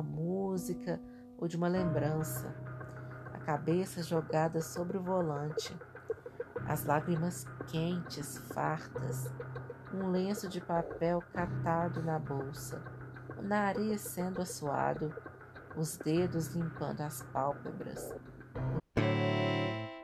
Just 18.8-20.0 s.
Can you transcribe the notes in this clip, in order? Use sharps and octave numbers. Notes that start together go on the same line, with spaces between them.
A2 D3 F#3 C4 E4